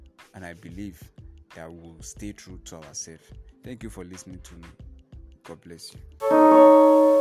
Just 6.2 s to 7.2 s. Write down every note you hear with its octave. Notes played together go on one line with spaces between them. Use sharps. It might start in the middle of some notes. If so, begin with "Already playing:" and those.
Already playing: A4 C#5
D#4
A4 C#5